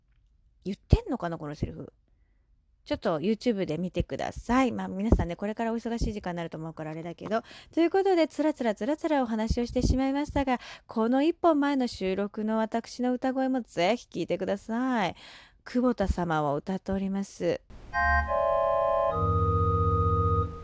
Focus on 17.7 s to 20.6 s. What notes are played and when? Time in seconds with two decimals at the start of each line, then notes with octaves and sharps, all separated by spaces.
17.94 D2 F5 G#5 C6 G6 A#6
18.28 C#5 D5 E5 G#5 C6
19.11 E2 G2 E3 A#4 D#6